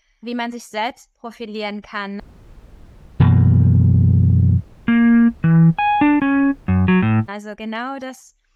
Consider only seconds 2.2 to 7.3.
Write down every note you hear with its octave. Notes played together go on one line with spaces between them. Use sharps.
F#2 B2 E3 A#3
A#3
E3
G#5
D4
C#4
F#2
F#3
A2